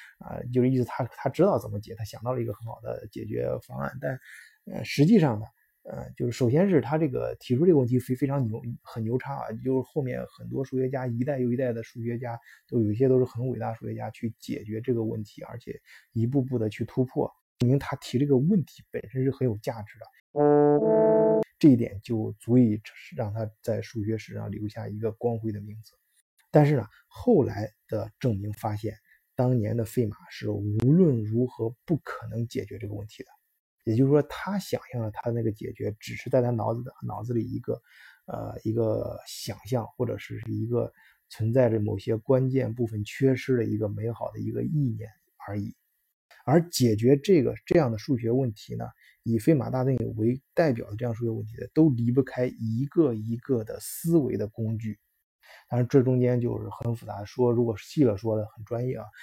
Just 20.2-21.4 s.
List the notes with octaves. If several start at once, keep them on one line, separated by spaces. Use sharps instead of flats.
D3
D#3 E3 A3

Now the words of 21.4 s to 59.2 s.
这一点就足以让他在数学史上留下一个光辉的名字。但是呢，后来的证明发现，当年的费马是无论如何不可能解决这个问题的。也就是说，他想象的他那个解决，只是在他脑子的脑子里一个，呃，一个想象或者是一个存在着某些关键部分缺失的一个美好的一个意念而已。而解决这个这样的数学问题呢，以费马大定理为代表的这样数学问题的，都离不开一个一个的思维的工具。当然，这中间就是很复杂，说如果细了说的很专业啊。